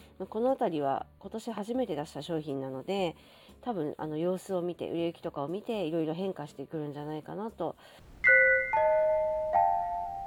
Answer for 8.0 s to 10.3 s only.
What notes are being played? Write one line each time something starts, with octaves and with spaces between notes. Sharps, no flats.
C5 F#6 B6 C7
D#5 A5
F5 G5 A5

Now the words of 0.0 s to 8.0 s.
まあこの辺りは今年初めて出した商品なので多分あの様子を見て売れ行きとかを見ていろいろ変化してくるんじゃないかなと